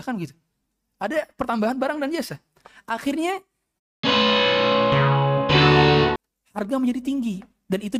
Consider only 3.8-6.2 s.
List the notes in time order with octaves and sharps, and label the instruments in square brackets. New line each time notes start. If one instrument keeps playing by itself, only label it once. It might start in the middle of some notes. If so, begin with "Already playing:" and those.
[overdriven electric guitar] C#4 B4
[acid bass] C#3
[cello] D#2 F#4 [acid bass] D3 [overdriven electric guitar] A4 B4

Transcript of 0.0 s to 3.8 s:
kan gitu. Ada pertambahan barang dan jasa. Akhirnya